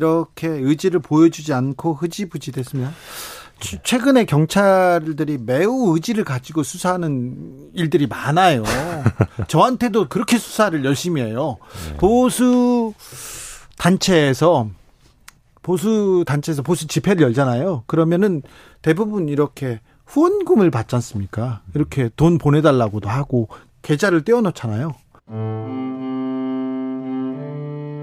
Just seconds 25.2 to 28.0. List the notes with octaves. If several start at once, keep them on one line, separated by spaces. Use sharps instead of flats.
A2
C3
C3
C3
D3